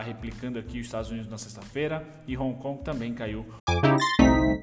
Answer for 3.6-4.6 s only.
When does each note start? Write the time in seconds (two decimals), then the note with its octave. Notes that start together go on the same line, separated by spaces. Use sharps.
3.67 F2 G#5 D6
3.83 C#3 D#4 E4 G4
3.98 C6 A6 A#6
4.19 G1 C2 A3 C4 D#4 B6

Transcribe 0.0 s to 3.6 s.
Replicando aqui os Estados Unidos na sexta-feira e Hong Kong também caiu